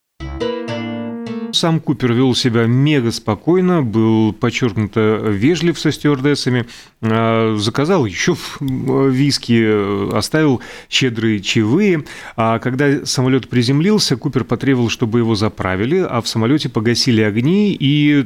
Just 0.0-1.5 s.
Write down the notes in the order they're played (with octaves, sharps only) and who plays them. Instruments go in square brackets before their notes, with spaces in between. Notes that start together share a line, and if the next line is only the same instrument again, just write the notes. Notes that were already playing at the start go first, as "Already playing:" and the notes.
[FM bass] C#2 [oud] E4
[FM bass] A#3 [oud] E4 A#4 B4
[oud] A2 D4 E4
A3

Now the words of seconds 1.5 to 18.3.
Сам Купер Купер вел себя мега спокойно, был подчеркнуто вежлив со стюардессами, а, заказал еще виски, оставил щедрые чаевые. А когда самолет приземлился, Купер потребовал, чтобы его заправили, а в самолете погасили огни, и